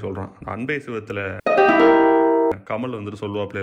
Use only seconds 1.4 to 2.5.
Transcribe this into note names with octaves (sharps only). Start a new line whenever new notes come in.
D#5
G4
E4
A#4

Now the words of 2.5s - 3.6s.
கமல் வந்துட்டு சொல்லுவாப்ல